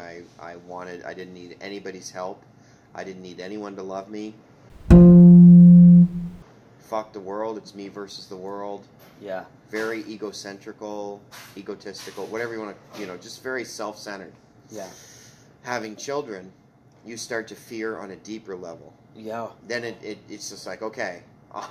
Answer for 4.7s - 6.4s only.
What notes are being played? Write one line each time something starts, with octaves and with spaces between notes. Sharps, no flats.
F3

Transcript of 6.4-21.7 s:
Fuck the world. It's me versus the world. yeah. Very egocentrical, egotistical, whatever you want to, you know, just very self-centered. Yeah. Having children, you start to fear on a deeper level. Yeah. Then it, it it's just like okay,